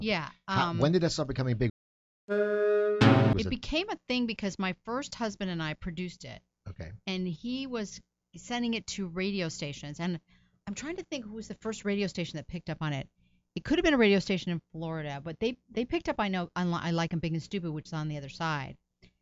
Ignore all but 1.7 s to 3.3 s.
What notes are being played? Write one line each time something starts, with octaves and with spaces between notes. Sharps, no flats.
G#3
F#2 A2 C3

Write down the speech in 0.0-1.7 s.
Yeah. How- Um, when did that start becoming big?